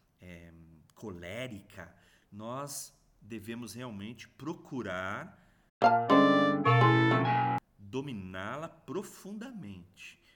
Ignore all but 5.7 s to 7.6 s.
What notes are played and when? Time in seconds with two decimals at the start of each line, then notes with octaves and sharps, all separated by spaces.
5.82 A#2 A#3 F5 A5
6.10 G2 D3 G#3 C#4 G#4 C5 D5
6.65 B2 A4 A#4 F5 C#6
6.81 A2 E3 G#4 C6
7.11 F2 A#2 C#3 A3
7.25 F#2 A#3 G#5